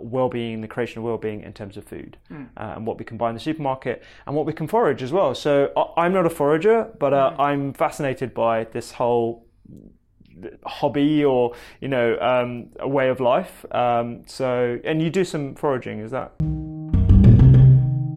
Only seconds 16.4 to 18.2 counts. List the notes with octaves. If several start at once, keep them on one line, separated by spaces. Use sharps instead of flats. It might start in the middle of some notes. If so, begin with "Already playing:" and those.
Already playing: D#3
F#2
G2
A#2
C3
D#3